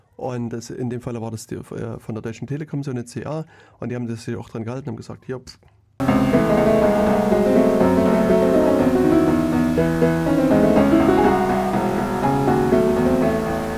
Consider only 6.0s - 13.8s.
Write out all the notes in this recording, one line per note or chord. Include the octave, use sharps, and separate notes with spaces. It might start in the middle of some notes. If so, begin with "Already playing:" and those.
Already playing: E2 C3 C#4
C#2 C4
E3 A3
G#3
C#2
A3
C2 G#3
G#3
A3
C2
A3
F#3 G#3
C4
F#3 A3
F#2 C4
A3
F#1
A3
F#3 A3
C4
F#3 D#4
C#4
E2 C4
F#4
D#3
E4
E2
E2
E3
E3
D#3 C#4
C4
E2 G#3
A3
C#2 C#4
E4
C#2
F#4
G#4
C2 F#4
C2
E1
E1
C#3 G#4
D#2 F#4
F#3 A3
A3
E2
C4
A1 A3
A1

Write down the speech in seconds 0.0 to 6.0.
Und das, in dem Fall war das die, äh, von der Deutschen Telekom so eine CA und die haben das sich auch dran gehalten und haben gesagt, hier, pff,